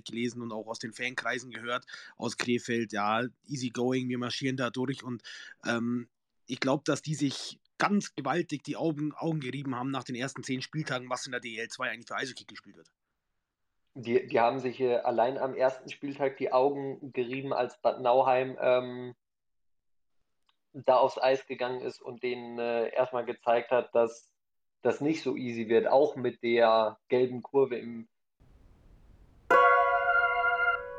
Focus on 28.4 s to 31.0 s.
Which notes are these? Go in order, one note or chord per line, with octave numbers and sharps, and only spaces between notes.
B4 C#5 F5